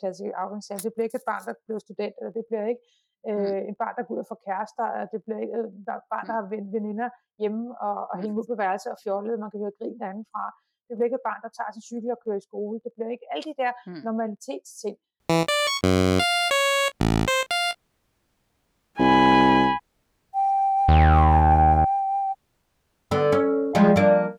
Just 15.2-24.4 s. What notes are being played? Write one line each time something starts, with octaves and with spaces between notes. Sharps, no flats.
E3
D5
C#6
F#2
F5
C#5
A1
C5
F5
C2 G#5 B5
G5
D#2
D3 B3
C#4
F3 G3 G#3
A#3 D4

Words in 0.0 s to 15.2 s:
klasse afgangseksamen. Det bliver ikke et barn, der bliver student, eller det bliver ikke øh, mm. en barn, der går ud og får kærester, eller det bliver ikke et barn, der har veninder hjemme og, og hænger ud på værelset og fjollet, man kan høre grin derinde fra. Det bliver ikke et barn, der tager sin cykel og kører i skole. Det bliver ikke alle de der mm. normalitetsting.